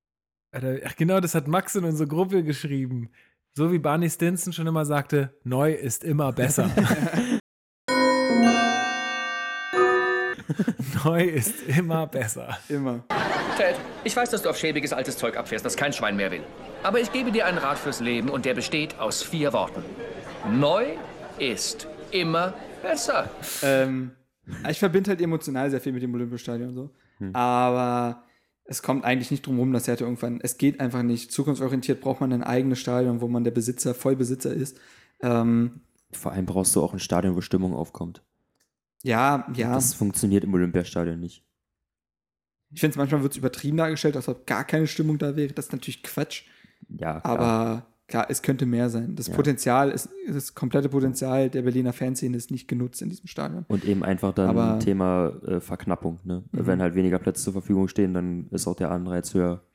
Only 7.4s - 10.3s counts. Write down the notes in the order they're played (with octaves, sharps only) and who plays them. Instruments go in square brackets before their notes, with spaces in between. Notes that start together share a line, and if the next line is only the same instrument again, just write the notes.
[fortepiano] C4 D#4 [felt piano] B5 [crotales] F#6 A#6 C#7
[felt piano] A#3
[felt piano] F5 F#5 [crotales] D6 G6 F7
[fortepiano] F#4 B4 D#6 [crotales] A6